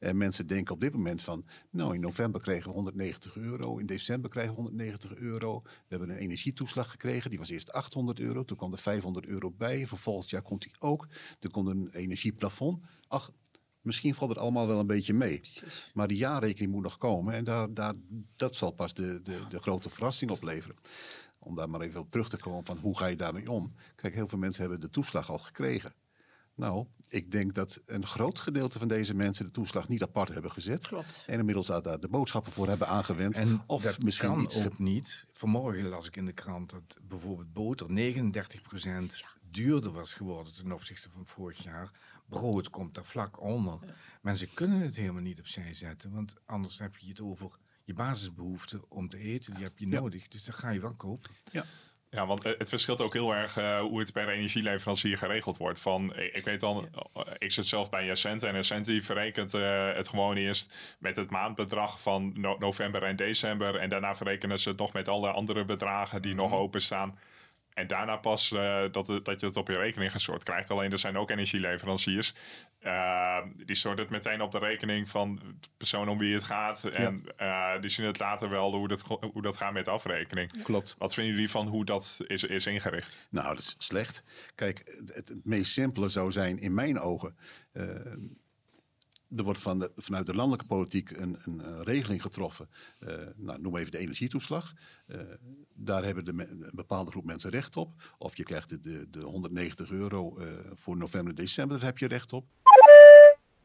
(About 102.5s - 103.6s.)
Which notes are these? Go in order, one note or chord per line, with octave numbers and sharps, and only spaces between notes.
C6
G#5
C5
A5
D5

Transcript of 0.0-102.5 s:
En mensen denken op dit moment van... nou, in november kregen we 190 euro, in december krijgen we 190 euro. We hebben een energietoeslag gekregen, die was eerst 800 euro. Toen kwam er 500 euro bij, voor volgend jaar komt die ook. Er komt een energieplafond. Ach, Misschien valt het allemaal wel een beetje mee. Maar die jaarrekening moet nog komen. En daar, daar, dat zal pas de, de, de grote verrassing opleveren. Om daar maar even op terug te komen van hoe ga je daarmee om. Kijk, heel veel mensen hebben de toeslag al gekregen. Nou, ik denk dat een groot gedeelte van deze mensen de toeslag niet apart hebben gezet. Klopt. En inmiddels daar de boodschappen voor hebben aangewend. En of dat misschien kan iets ook niet. Vanmorgen las ik in de krant dat bijvoorbeeld boter 39 duurder was geworden ten opzichte van vorig jaar. Brood komt daar vlak onder. Mensen kunnen het helemaal niet opzij zetten, want anders heb je het over je basisbehoeften om te eten. Die heb je nodig, dus dan ga je wel kopen. Ja. Ja, want het verschilt ook heel erg uh, hoe het per energieleverancier geregeld wordt. Van, ik weet dan, ja. ik zit zelf bij Essent en Essent die verrekent uh, het gewoon eerst met het maandbedrag van no november en december. En daarna verrekenen ze het nog met alle andere bedragen die nog openstaan. En daarna pas uh, dat, dat je het op je rekening gestort krijgt. Alleen er zijn ook energieleveranciers. Uh, die storten het meteen op de rekening van de persoon om wie het gaat. En ja. uh, die zien het later wel hoe dat, hoe dat gaat met de afrekening. Klopt. Wat vinden jullie van hoe dat is, is ingericht? Nou, dat is slecht. Kijk, het, het meest simpele zou zijn in mijn ogen er wordt van de, vanuit de landelijke politiek een, een, regeling getroffen. Uh, nou, noem even de energietoeslag. Uh, daar hebben de, een bepaalde groep mensen recht op. Of je krijgt de, de, de 190 euro uh, voor november, december, daar heb je recht op.